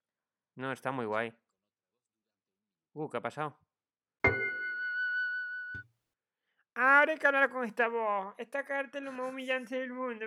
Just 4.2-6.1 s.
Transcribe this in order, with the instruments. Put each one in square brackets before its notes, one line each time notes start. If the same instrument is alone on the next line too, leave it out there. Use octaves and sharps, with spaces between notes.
[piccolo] F#6 [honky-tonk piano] C7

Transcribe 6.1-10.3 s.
Ahora hay que hablar con esta voz. Esta carta es lo más humillante del mundo.